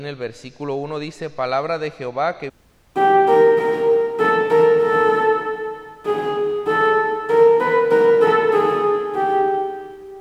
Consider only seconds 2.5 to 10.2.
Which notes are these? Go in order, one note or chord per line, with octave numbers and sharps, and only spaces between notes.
G4
A#4
A#4
A4
A#4
A4
G#4
A4
A#4
B4
A#4
A4
G#4
G4